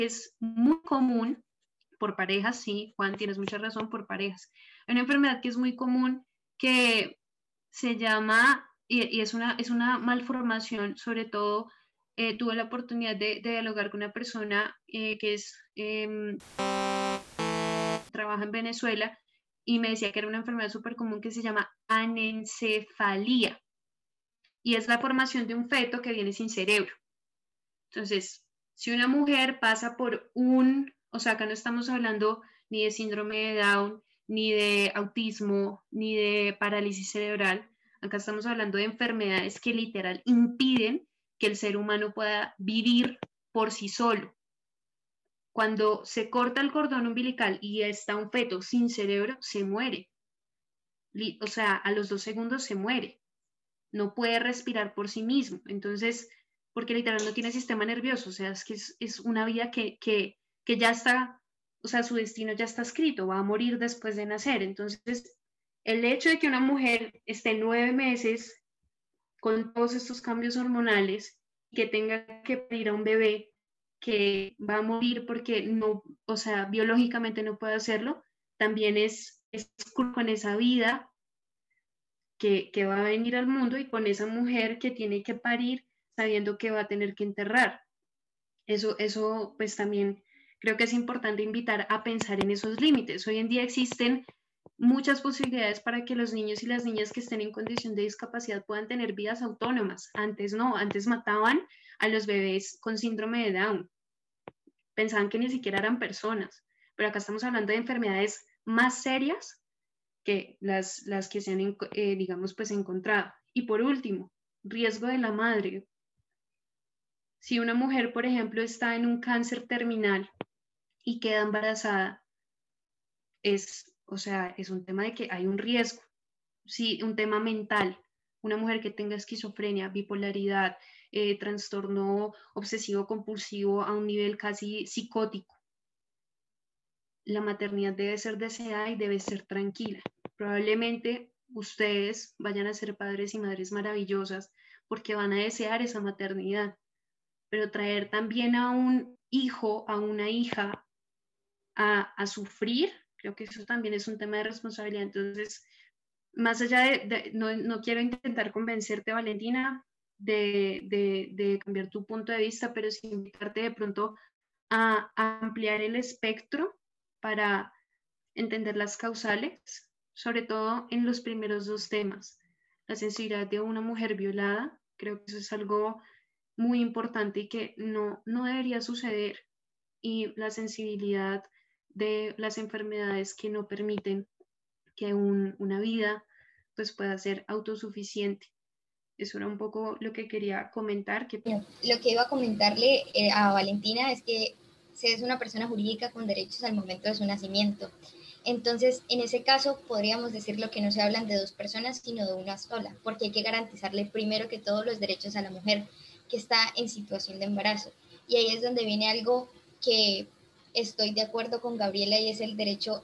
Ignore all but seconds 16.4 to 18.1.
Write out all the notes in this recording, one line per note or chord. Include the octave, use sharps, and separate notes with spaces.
G3 C4
E3 A3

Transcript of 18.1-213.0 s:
trabaja en Venezuela y me decía que era una enfermedad súper común que se llama anencefalía y es la formación de un feto que viene sin cerebro. Entonces, si una mujer pasa por un, o sea, acá no estamos hablando ni de síndrome de Down, ni de autismo, ni de parálisis cerebral, Acá estamos hablando de enfermedades que literal impiden que el ser humano pueda vivir por sí solo. Cuando se corta el cordón umbilical y está un feto sin cerebro, se muere. O sea, a los dos segundos se muere. No puede respirar por sí mismo. Entonces, porque literal no tiene sistema nervioso. O sea, es que es, una vida que, que, que ya está, o sea, su destino ya está escrito, va a morir después de nacer. Entonces, el hecho de que una mujer esté nueve meses con todos estos cambios hormonales y que tenga que pedir a un bebé que va a morir porque no, o sea, biológicamente no puede hacerlo, también es, es con esa vida que, que va a venir al mundo y con esa mujer que tiene que parir sabiendo que va a tener que enterrar. Eso, eso pues también creo que es importante invitar a pensar en esos límites. Hoy en día existen muchas posibilidades para que los niños y las niñas que estén en condición de discapacidad puedan tener vidas autónomas. Antes no, antes mataban a los bebés con síndrome de Down. Pensaban que ni siquiera eran personas, pero acá estamos hablando de enfermedades más serias que las, las que se han, eh, digamos, pues encontrado. Y por último, riesgo de la madre. Si una mujer, por ejemplo, está en un cáncer terminal y queda embarazada, es o sea, es un tema de que hay un riesgo, sí, un tema mental. Una mujer que tenga esquizofrenia, bipolaridad, eh, trastorno obsesivo compulsivo a un nivel casi psicótico. La maternidad debe ser deseada y debe ser tranquila. Probablemente ustedes vayan a ser padres y madres maravillosas porque van a desear esa maternidad, pero traer también a un hijo, a una hija a, a sufrir Creo que eso también es un tema de responsabilidad. Entonces, más allá de, no, quiero intentar convencerte, Valentina, de, cambiar tu punto de vista, pero sí invitarte de pronto a, ampliar el espectro para entender las causales, sobre todo en los primeros dos temas. La sensibilidad de una mujer violada, creo que eso es algo muy importante y que no, no debería suceder. Y la sensibilidad de las enfermedades que no permiten que una vida pues pueda ser autosuficiente. Eso era un poco lo que quería comentar. Que... Lo que iba a comentarle eh, a Valentina es que se es una persona jurídica con derechos al momento de su nacimiento. Entonces, en ese caso, podríamos decirlo que no se hablan de dos personas, sino de una sola, porque hay que garantizarle primero que todos los derechos a la mujer que está en situación de embarazo. Y ahí es donde viene algo que estoy de acuerdo con Gabriela y es el derecho